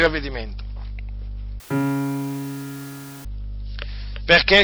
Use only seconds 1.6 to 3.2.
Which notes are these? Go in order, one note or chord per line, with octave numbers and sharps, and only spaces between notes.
C#3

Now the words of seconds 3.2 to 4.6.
Perché